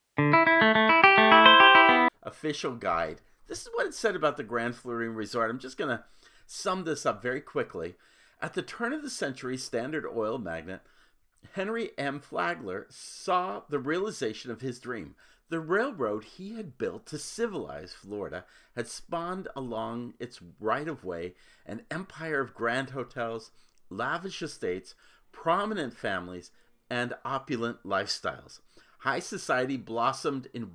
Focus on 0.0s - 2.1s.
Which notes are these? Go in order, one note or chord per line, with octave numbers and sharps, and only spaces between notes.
D3
E4
E4
A3
A3
E4
G4
A3
E4
C5
G4
E4
B3